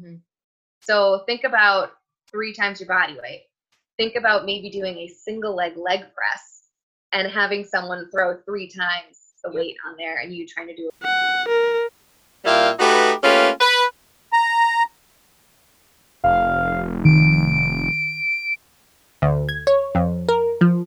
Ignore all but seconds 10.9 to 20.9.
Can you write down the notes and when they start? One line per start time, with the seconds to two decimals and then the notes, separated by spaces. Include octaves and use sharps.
11.03 F#5
11.48 A#4
12.45 A#2 G3 A#3 E4 F5 G5
12.79 A3 D#4 F#4 G4 B4
13.23 A3 A#3 C#4 F4 G4 B4
13.60 B4
14.33 A#5
16.24 F1 F5
17.05 D#3 D7
19.22 D2
19.49 G#6
19.67 C#5
19.95 F2
20.29 A#4
20.61 F3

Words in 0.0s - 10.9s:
Mm-hmm. So think about three times your body weight. Think about maybe doing a single leg leg press and having someone throw three times the weight on there and you trying to do